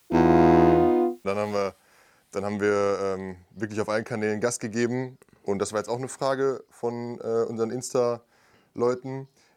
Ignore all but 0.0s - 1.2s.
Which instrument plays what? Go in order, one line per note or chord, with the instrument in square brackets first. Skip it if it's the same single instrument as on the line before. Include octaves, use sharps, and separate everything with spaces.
[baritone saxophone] E2 [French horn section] B3 D#4 F4